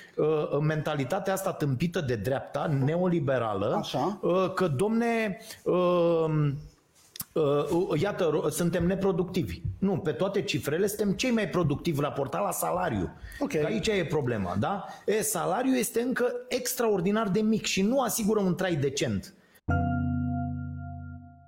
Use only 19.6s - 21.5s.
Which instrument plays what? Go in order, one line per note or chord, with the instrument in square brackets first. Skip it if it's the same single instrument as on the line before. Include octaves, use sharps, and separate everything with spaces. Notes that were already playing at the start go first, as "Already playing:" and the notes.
[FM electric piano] F2 C#3 B3 F5 F6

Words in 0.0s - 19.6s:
uh, mentalitatea asta tâmpită de dreapta, neoliberală, Așa. uh, că, domne, uh, Uh, iată, ro- suntem neproductivi. Nu, pe toate cifrele suntem cei mai productivi raportat la salariu. Ok. Că aici e problema, da? E, salariul este încă extraordinar de mic și nu asigură un trai decent.